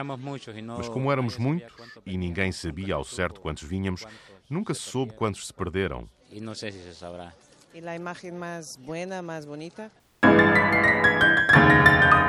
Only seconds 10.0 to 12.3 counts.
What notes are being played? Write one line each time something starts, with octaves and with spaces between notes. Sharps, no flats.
A1 G2 E3 G#3 G#6
A6
B6
C7
A#6
B6
G#6
G6
G#6
G#6
F1 D#2 C#3 A6
A#6
A6
G6
D#6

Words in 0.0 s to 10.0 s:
Mas como éramos muitos e ninguém sabia ao certo quantos vínhamos, nunca se soube quantos se perderam. E não sei se se saberá. E a imagem mais buena, mais bonita?